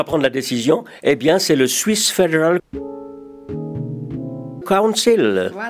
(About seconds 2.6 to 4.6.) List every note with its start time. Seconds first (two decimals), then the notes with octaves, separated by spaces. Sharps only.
2.73 C#4 G#4 A4
3.49 D#3 A#3 C#4 D#4 G#4
3.75 B2 D3 A#3
4.11 C4 C#4 E4